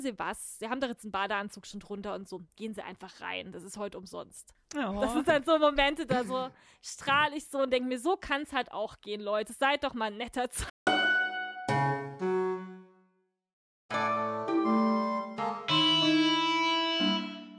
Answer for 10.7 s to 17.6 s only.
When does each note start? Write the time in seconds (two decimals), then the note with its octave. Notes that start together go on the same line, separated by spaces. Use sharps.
10.87 F#5
11.68 C#3
12.21 F#3
13.90 A2 A4 D5 F#5 G#5
14.14 A3
14.48 E4 G4
14.64 G3 A3 C6
15.38 G#3 A#3 A4
15.69 D#3 D#4 E4 C6
16.02 D#4 D#5
17.00 G3 A#3 D4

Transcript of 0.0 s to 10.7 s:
Sie was? Sie haben doch jetzt einen Badeanzug schon drunter und so. Gehen Sie einfach rein. Das ist heute umsonst. Oh. Das sind halt so Momente, da so strahle ich so und denke mir, so kann es halt auch gehen, Leute. Seid doch mal netter